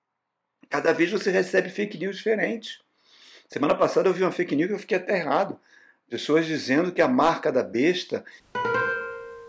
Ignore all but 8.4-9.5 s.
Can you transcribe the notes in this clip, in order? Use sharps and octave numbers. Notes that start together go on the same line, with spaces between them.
B4
A#4
C5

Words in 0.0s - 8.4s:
Cada vez você recebe fake news diferentes. Semana passada eu vi uma fake news e eu fiquei aterrado. Pessoas dizendo que a marca da besta